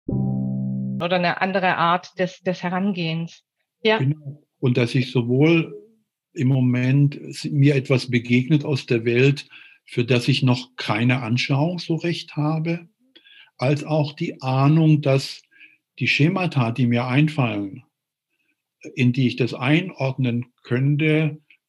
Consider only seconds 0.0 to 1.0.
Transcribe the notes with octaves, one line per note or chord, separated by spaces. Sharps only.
C3 G3 C4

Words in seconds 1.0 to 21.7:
oder eine andere Art des, des Herangehens. Ja. Genau. Und dass ich sowohl im Moment mir etwas begegnet aus der Welt, für das ich noch keine Anschauung so recht habe, als auch die Ahnung, dass die Schemata, die mir einfallen, in die ich das einordnen könnte,